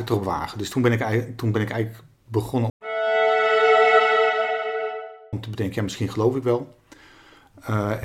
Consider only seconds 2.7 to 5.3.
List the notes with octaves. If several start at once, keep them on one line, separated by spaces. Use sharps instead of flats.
A4 E5 F#5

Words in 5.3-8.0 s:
om te bedenken, ja, misschien geloof ik wel. Uh,